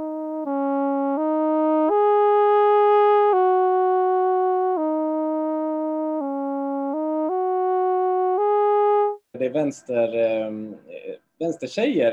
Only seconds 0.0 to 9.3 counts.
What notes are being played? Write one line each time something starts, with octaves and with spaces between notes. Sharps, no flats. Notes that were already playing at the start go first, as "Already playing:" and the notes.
Already playing: D#4
C#4
D#4
G#4
F#4
D#4
C#4
D#4
F#4
G#4